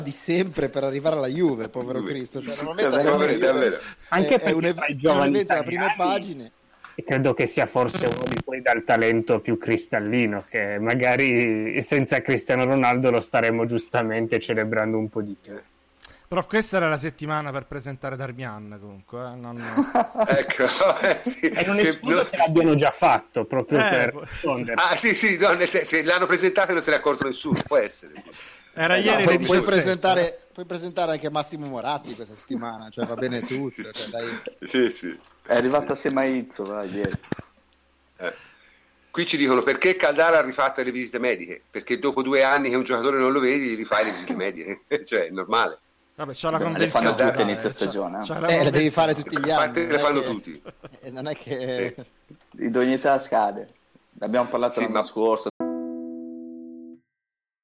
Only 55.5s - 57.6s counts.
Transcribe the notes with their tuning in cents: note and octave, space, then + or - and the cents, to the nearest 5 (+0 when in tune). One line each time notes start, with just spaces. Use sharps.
B3 +25 E4 +0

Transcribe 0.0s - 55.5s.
di sempre per arrivare alla Juve povero Cristo. Cioè, cioè, veramente, Juve anche è, è un evento da prime pagine e credo che sia forse uno di quelli dal talento più cristallino che magari senza Cristiano Ronaldo lo staremmo giustamente celebrando un po' di più però questa era la settimana per presentare Darmian comunque. Eh? Non... ecco, eh, sì. E non escludo che l'abbiano già fatto proprio eh, per rispondere. Ah sì, sì, no, nel senso, l'hanno presentato e non se ne è accorto nessuno, può essere. Sì. Era eh, ieri no, puoi, puoi, presentare, puoi, presentare, anche Massimo Moratti questa settimana, cioè va bene tutto. Cioè, dai. Sì, sì. È arrivato assieme a Izzo, va, ieri. Eh. Qui ci dicono perché Caldara ha rifatto le visite mediche, perché dopo due anni che un giocatore non lo vedi, gli rifai le visite mediche, cioè è normale. Vabbè, c'ha la convenzione. Le fanno tutte inizio stagione. C'ha, c'ha eh, le devi fare tutti gli anni. Le fanno che, tutti. Eh, non è che... Sì. Idoneità scade. Abbiamo parlato sì, l'anno ma... scorso